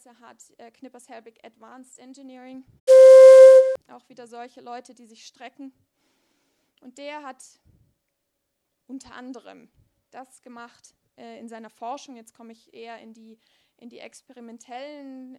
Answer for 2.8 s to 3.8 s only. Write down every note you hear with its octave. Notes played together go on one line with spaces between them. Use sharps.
C5